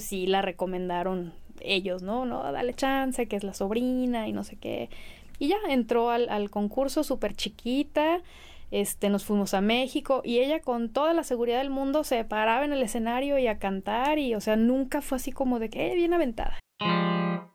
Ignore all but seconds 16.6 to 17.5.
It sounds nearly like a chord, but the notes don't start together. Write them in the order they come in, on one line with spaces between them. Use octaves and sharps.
G#3 F3 G3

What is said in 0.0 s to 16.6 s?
sí la recomendaron ellos, ¿no? No, dale chance, que es la sobrina y no sé qué. Y ya entró al, al concurso súper chiquita. Este, nos fuimos a México y ella con toda la seguridad del mundo se paraba en el escenario y a cantar y, o sea, nunca fue así como de que, eh, bien aventada.